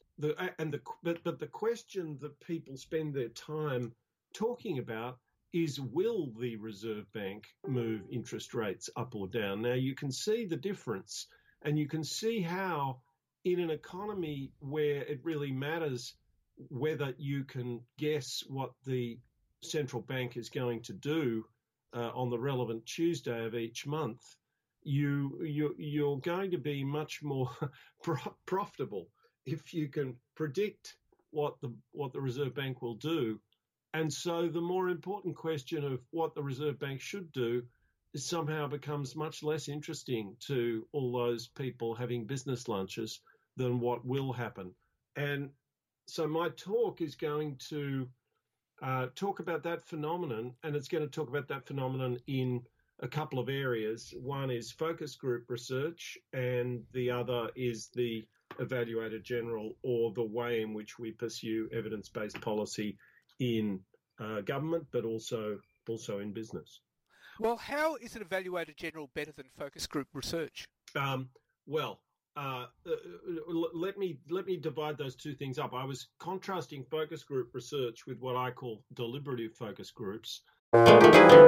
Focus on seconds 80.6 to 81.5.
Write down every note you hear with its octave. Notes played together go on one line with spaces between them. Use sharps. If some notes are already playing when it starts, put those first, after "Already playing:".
A#2
G#3 A3 B3
A#2 D#3 A3 F4 G4
E3 F3 G3 D#4 E4 G#4 B4
D3 B3 B4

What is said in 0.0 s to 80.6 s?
The, and the, but, but the question that people spend their time talking about is will the Reserve Bank move interest rates up or down? Now, you can see the difference, and you can see how, in an economy where it really matters whether you can guess what the central bank is going to do uh, on the relevant Tuesday of each month, you, you you're going to be much more profitable if you can predict what the what the Reserve Bank will do. And so the more important question of what the Reserve Bank should do somehow becomes much less interesting to all those people having business lunches than what will happen. And so my talk is going to uh, talk about that phenomenon, and it's going to talk about that phenomenon in a couple of areas. One is focus group research, and the other is the evaluator general, or the way in which we pursue evidence-based policy in uh, government, but also also in business. Well, how is an evaluator general better than focus group research? Um, well, uh, uh, let me let me divide those two things up. I was contrasting focus group research with what I call deliberative focus groups,